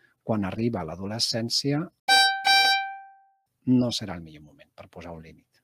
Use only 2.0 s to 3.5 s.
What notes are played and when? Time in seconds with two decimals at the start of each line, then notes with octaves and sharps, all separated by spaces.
2.09 G5
2.46 G5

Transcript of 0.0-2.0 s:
quan arriba a l'adolescència